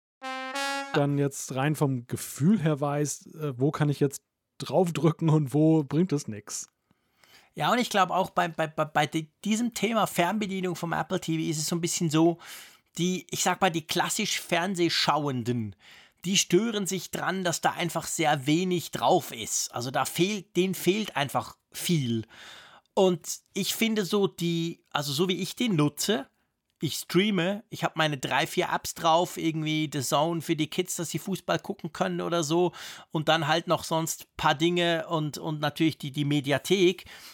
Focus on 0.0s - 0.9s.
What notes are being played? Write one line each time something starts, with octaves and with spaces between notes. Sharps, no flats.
C4
C#4